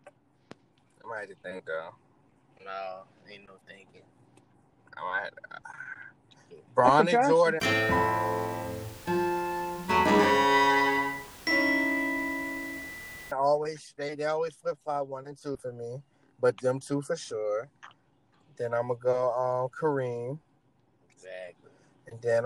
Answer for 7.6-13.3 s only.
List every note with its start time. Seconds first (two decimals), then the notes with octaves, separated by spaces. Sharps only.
7.61 A2 C4 G5
7.89 F2 B5
9.07 F3 A5
9.89 E2 F#3 A3 B5
10.05 C#2 G#3 D#4
10.19 C#3 C5 G5
11.47 C#4 D#4 E4 B6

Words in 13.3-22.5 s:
always they they always flip flop one and two for me, but them two for sure. Then I'm gonna go um Kareem, Exactly. and then